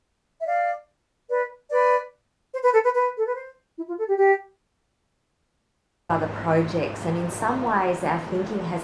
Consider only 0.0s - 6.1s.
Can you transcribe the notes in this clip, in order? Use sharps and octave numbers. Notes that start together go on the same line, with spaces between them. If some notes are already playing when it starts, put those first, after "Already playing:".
E5
D5 F5
B4 D5
B4 D5
C5
B4
A4
B4
B4
A4
B4
C5
E4
F4
A4
G4
G4